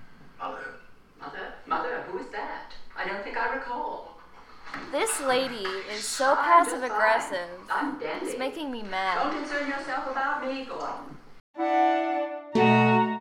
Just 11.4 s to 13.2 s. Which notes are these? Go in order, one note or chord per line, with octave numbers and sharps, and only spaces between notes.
D4 E4 F#5
B2 A3 F#4 A#5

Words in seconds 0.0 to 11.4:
Mother, Mother, mother, who is that? I don't think I recall. This lady is so I'm passive aggressive. I'm dandy. It's making me mad. Don't concern yourself about me, Gordon.